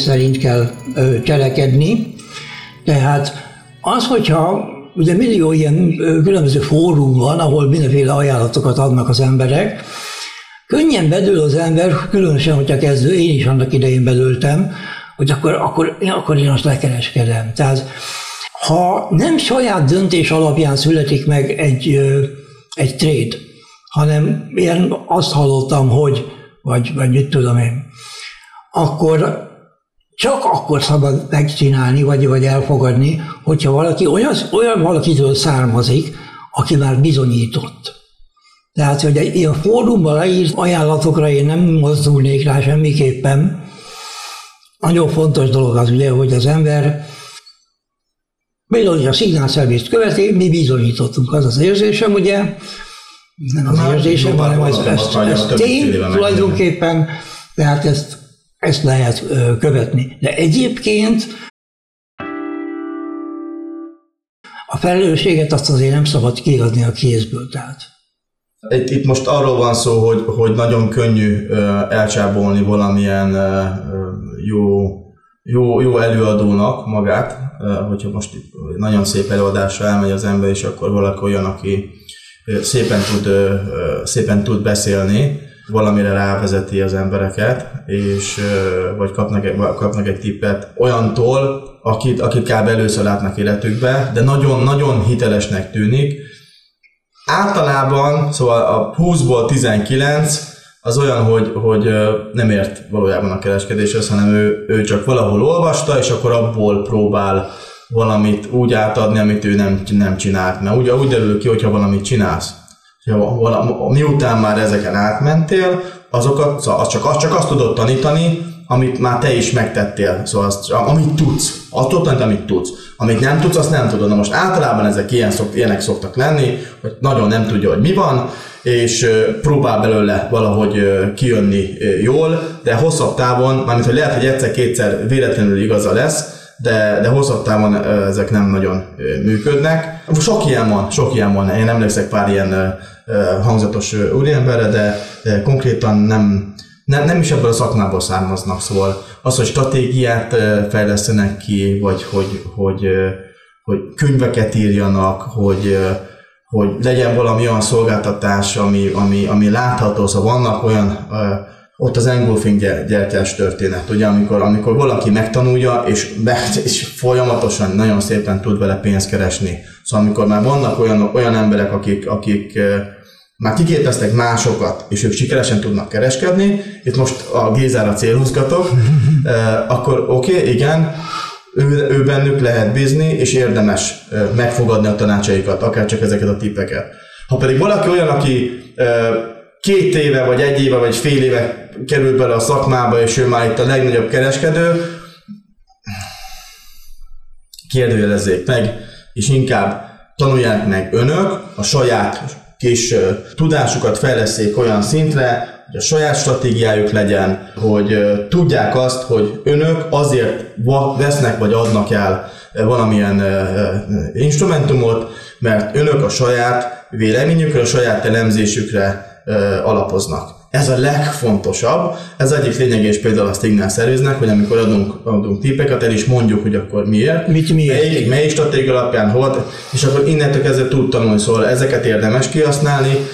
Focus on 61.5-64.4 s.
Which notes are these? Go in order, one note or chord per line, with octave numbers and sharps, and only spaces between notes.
D4 E4 G4 E5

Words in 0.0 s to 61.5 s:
szerint kell ö, cselekedni. Tehát az, hogyha ugye millió ilyen különböző fórum van, ahol mindenféle ajánlatokat adnak az emberek, könnyen bedől az ember, különösen, hogyha kezdő, én is annak idején bedőltem, hogy akkor, akkor, akkor én azt lekereskedem. Tehát ha nem saját döntés alapján születik meg egy, egy trade, hanem én azt hallottam, hogy, vagy, vagy mit tudom én, akkor csak akkor szabad megcsinálni, vagy, vagy elfogadni, hogyha valaki olyan, olyan valakitől származik, aki már bizonyított. Tehát, hogy egy ilyen fórumban leírt ajánlatokra én nem mozdulnék rá semmiképpen. Nagyon fontos dolog az ugye, hogy az ember hogy a szignálszervést követi, mi bizonyítottunk, az az érzésem, ugye, nem az érzésem, hanem az, ez, ez tény tulajdonképpen, tehát ezt, ezt lehet követni. De egyébként